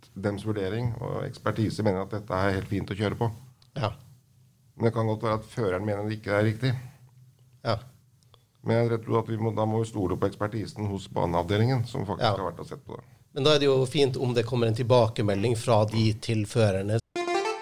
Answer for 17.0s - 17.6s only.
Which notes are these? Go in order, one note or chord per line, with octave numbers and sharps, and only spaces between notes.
F4
F4
G4
A4